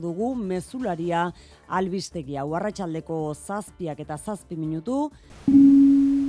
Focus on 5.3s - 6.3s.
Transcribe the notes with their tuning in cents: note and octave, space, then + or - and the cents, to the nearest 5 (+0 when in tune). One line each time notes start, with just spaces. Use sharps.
C#4 +0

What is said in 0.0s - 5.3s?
dugu mezularia albistegia. Arratsaldeko zazpiak eta zazpi minutu,